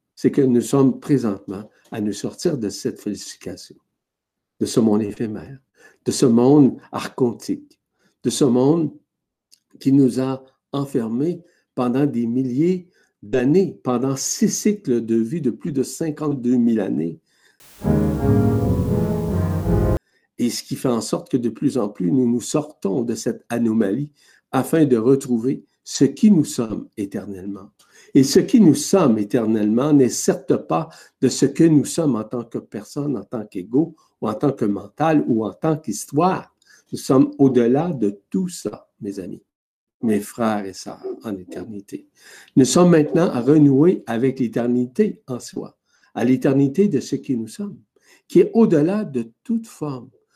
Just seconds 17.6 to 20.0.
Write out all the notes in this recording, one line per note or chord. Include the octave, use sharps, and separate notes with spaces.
D#2 C#3 G#3
G1 C#2 A2 C#3 A#3
F1 F#3 B3
A#2 E3 G#3 A3
C#2 F#2 D#3 F3
F1 A#1 G#2 E3 F3 G#3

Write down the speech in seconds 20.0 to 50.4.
et ce qui fait en sorte que de plus en plus nous nous sortons de cette anomalie afin de retrouver ce qui nous sommes éternellement. Et ce qui nous sommes éternellement n'est certes pas de ce que nous sommes en tant que personne, en tant qu'égaux, ou en tant que mental, ou en tant qu'histoire. Nous sommes au-delà de tout ça, mes amis, mes frères et sœurs en éternité. Nous sommes maintenant à renouer avec l'éternité en soi, à l'éternité de ce qui nous sommes, qui est au-delà de toute forme,